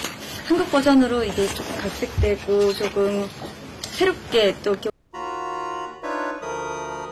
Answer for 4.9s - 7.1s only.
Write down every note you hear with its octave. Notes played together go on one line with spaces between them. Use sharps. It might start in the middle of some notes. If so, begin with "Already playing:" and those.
D#2 F4 F#4 A#5 B5
D4 D#4 F4 B4 C#5 E5
D2 F3 A3 A#4 B5 D#6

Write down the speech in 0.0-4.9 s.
한국 버전으로 이게 조금 각색되고 조금 새롭게 또